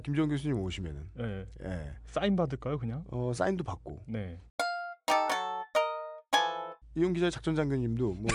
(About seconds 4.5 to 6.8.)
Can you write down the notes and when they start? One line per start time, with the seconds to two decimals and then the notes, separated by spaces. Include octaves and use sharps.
4.59 F5
5.08 D#4 G4 A4
5.29 F#3 A4
5.75 A#4 D#5
6.33 E3 F3 A4 G#5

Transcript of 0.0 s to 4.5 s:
김정은 교수님 오시면은 예. 예. 사인 받을까요, 그냥? 어, 사인도 받고 네.